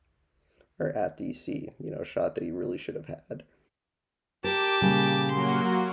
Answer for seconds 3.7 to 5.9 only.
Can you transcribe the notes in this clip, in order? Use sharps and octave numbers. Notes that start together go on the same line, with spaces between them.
G4 A#4 A5 D6
A#2 C#3 G3
F#3 A#3 F#4 C6